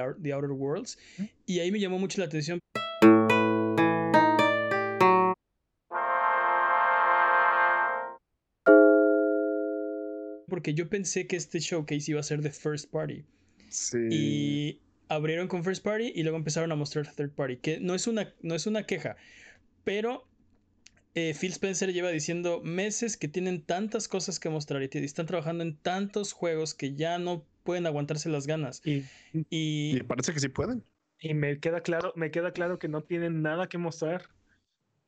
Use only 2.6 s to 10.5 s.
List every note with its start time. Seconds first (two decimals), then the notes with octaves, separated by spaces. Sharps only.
2.75 E5
3.02 A2
3.29 B4
3.78 E3
4.14 D#4
4.39 D5
4.71 G4
5.00 F#3
5.93 A#2 F3 A3 C4 A#4 C5
8.66 D#4 G#4 C5 E5 F6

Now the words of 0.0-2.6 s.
Outer Worlds. Y ahí me llamó mucho la atención